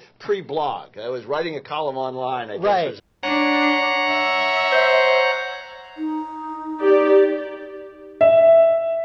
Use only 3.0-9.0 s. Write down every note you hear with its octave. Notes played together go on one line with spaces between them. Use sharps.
D4 C#5 F#5 A#5
E5
C5
D#4
G4 D5
E5